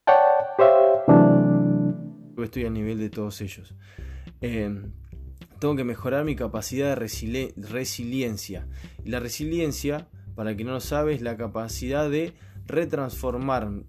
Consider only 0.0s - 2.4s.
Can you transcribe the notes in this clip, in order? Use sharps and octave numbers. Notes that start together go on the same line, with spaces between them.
C#5 D5 F#5 G5 A5
G4 C5 C#5 E5 F5
C3 E3 F#3 A3 D4